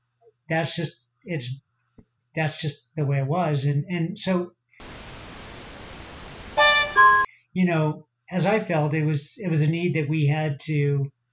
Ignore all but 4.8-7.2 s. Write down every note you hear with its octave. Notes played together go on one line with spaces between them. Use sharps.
D5 D#5 G5 A5
G#4 C6 E6 G#6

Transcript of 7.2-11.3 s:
you know, as I felt, it was it was a need that we had to